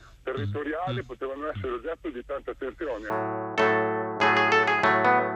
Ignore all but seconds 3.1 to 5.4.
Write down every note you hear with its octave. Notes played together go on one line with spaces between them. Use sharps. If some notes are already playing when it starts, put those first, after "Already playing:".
Already playing: A2 F#3 A3
A2 F#3 A3 A4
A2 F#3 A3 G#4
G#4
A4
G#4
A2 F#3 A3
B3